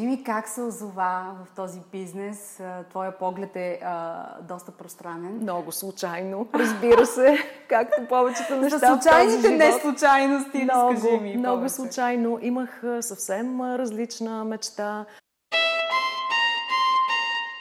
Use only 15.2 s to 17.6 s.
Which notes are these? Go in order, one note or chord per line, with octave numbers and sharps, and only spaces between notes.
E5
C6
A#5
C6
A#5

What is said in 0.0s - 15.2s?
ми как се озова в този бизнес? Твоя поглед е а, доста пространен. Много случайно, разбира се, както повечето неща За случайните не случайности, много, скажи ми Много повече. случайно. Имах съвсем различна мечта.